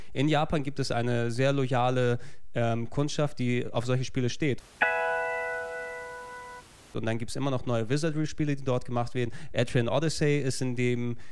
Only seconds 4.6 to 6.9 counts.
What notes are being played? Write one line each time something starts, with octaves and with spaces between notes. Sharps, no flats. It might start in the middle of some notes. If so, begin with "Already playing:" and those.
B4 E5 F#5 G#5